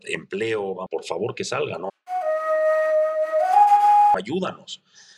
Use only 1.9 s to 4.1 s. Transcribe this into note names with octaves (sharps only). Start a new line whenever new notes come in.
F#5
D#5
F#5
G#5
G#5
G#5